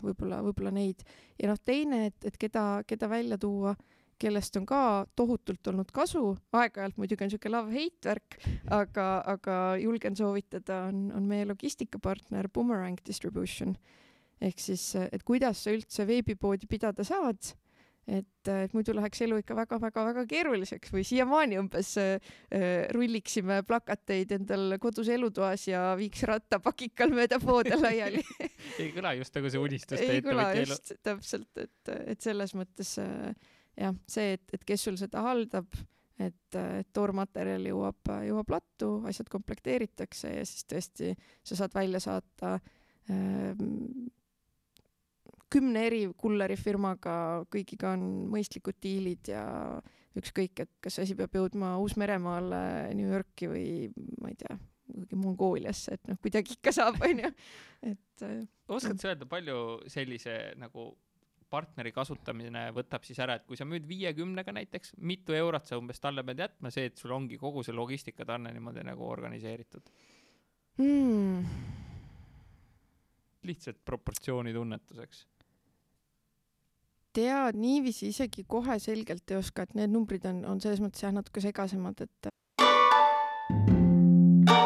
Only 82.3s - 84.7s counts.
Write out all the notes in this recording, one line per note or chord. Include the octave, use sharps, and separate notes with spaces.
B4 D5 C#6
A5
G#2
F3 C4
A#4 D5 F#5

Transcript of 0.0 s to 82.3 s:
võib-olla, võib-olla neid. ja noh, teine, et, et keda, keda välja tuua, kellest on ka tohutult olnud kasu, aeg-ajalt muidugi on niisugune love-hate värk, aga, aga julgen soovitada, on, on meie logistikapartner Boomerang Distribution. ehk siis, et kuidas sa üldse veebipoodi pidada saad et, et muidu läheks elu ikka väga-väga-väga keeruliseks või siiamaani umbes äh, rulliksime plakateid endal kodus elutoas ja viiks rattapakikal mööda poode laiali ei kõla just nagu see unistus. ei kõla just, täpselt, et, et selles mõttes äh, jah, see, et, et kes sul seda haldab, et, et toormaterjal jõuab, jõuab lattu, asjad komplekteeritakse ja siis tõesti sa saad välja saata äh, kümne eri kullerifirmaga, kõigiga on mõistlikud diilid ja ükskõik, et kas asi peab jõudma Uus-Meremaale, New Yorki või ma ei tea, kuhugi Mongooliasse, et noh, kuidagi ikka saab, onju, et. Äh, oskad sa öelda, palju sellise nagu partneri kasutamine võtab siis ära, et kui sa müüd viiekümnega näiteks, mitu eurot sa umbes talle pead jätma, see, et sul ongi kogu see logistikatarne niimoodi nagu organiseeritud hmm.? lihtsalt proportsiooni tunnetuseks tead niiviisi isegi kohe selgelt ei oska, et need numbrid on, on selles mõttes jah, natuke segasemad, et